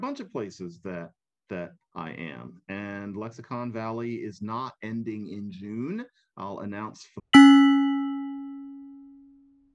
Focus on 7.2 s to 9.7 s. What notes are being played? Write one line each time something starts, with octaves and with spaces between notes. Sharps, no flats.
C#4 G#5 E6 B6 F#7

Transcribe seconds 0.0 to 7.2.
bunch of places that that I am. And Lexicon Valley is not ending in June. I'll announce for